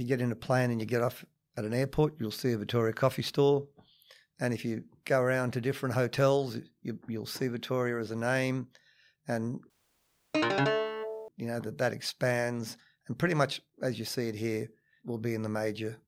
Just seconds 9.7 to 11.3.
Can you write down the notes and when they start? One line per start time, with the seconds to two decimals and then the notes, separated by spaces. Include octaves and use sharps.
10.34 D#4
10.42 A#2
10.50 G3
10.58 C#3
10.66 A3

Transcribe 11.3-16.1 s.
you know that that expands. And pretty much as you see it here, will be in the major